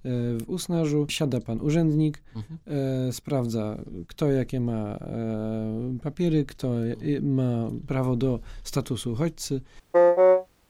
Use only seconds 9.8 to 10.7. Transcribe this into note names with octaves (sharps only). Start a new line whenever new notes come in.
F3
F#3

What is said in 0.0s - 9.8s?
w Usnarzu. Siada pan urzędnik, mhm. Y, sprawdza, kto jakie ma papiery, kto ma prawo do statusu uchodźcy,